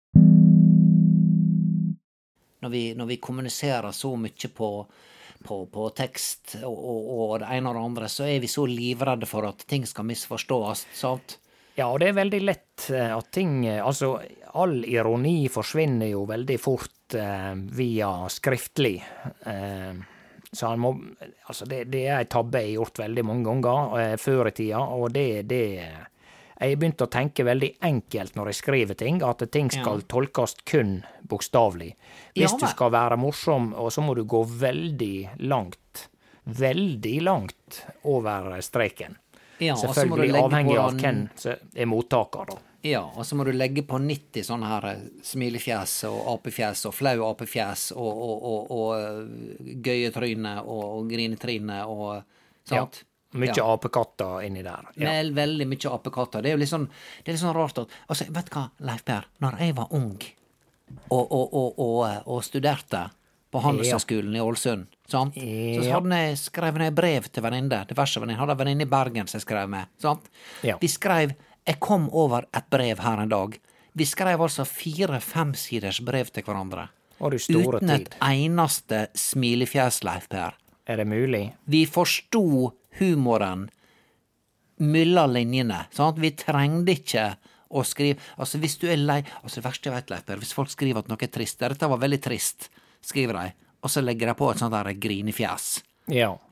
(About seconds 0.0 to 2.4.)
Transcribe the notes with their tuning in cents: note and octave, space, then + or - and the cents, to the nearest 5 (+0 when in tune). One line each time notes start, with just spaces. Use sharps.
E3 +0 G3 +0 B3 +0